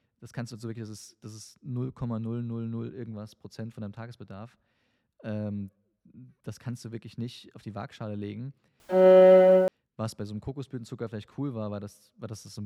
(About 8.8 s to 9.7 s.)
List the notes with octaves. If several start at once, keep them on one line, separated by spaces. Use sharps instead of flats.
F#3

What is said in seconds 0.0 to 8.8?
Das kannst du so wirklich, das ist, das ist 0,000 irgendwas Prozent von deinem Tagesbedarf. Ähm, das kannst du wirklich nicht auf die Waagschale legen.